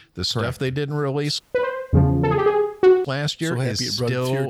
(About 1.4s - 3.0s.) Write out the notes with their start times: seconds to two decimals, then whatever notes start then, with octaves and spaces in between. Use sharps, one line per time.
1.55 B4
1.63 C5
1.93 E2 C#3 F3
2.23 A4
2.31 G#4
2.38 G4
2.46 G#4
2.83 F#4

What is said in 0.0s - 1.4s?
The stuff Correct. they didn't release